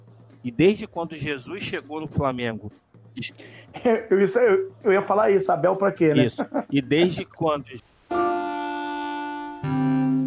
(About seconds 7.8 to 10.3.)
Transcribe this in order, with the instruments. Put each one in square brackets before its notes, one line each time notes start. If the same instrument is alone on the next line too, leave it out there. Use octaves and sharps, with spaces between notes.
[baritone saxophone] D4 [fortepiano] F4 D6
[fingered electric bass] D3 [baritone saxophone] G3 [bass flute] C4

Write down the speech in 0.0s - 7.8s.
E desde quando Jesus chegou no Flamengo. Eu, isso, eu, eu ia falar isso, Abel para quê, né? Isso. E desde quando,